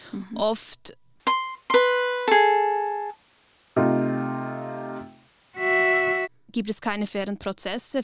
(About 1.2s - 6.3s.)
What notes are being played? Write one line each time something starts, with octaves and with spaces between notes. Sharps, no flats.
C6
B4 C6
G#4 A4
C3 A3 D#4 F4
F#4 E5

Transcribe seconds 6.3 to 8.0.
gibt es keine fairen Prozesse.